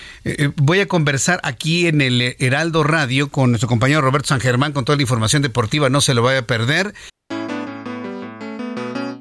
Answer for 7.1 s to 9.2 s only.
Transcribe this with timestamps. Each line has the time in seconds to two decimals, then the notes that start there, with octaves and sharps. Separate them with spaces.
7.30 A2 C#4 E4
7.48 A2 B3 D4
7.67 A2 C#4
7.85 A2 B3
8.04 G3
8.22 A2
8.41 A3 C#4
8.59 A3 B3
8.76 B2 B3
8.95 B2 C#4